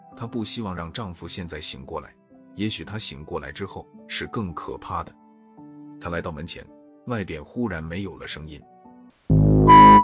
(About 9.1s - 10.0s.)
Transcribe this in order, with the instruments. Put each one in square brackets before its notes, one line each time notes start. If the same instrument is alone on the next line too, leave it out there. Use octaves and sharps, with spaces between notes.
[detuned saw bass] G#1
[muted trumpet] B5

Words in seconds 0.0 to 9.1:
她不希望让丈夫现在醒过来。也许他醒过来之后是更可怕的。她来到门前，外边忽然没有了声音。